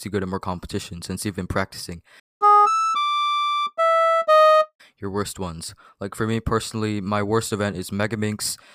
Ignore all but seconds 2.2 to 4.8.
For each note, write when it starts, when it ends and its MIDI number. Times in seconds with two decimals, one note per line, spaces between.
2.42 2.65 68
2.66 2.94 88
2.95 3.66 86
3.78 4.21 76
4.28 4.61 75